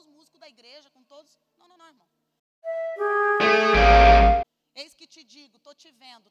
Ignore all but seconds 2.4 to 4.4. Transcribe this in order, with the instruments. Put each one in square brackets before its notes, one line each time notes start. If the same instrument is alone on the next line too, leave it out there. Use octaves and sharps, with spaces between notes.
[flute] E5
[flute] G4 [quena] G#4
[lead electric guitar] A3
[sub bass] A1 [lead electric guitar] G3 A#3 [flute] F5